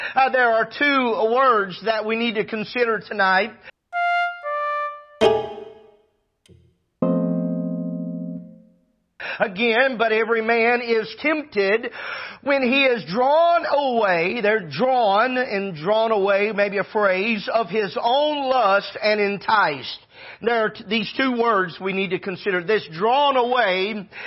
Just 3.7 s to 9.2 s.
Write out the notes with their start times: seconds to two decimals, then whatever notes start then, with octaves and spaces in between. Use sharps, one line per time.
3.95 F5
4.45 D5
5.21 A3 D#4 G4 G#4
7.02 F3 A3 B3 C4 C5 D#5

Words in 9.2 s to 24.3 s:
Again, but every man is tempted when he is drawn away, they're drawn and drawn away, maybe a phrase, of his own lust and enticed. There are these two words we need to consider. This drawn away,